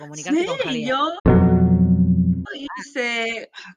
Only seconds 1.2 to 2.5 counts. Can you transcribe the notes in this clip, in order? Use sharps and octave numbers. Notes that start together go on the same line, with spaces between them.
F2 B2 F#3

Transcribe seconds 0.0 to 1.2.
comunicarte con Javier. yo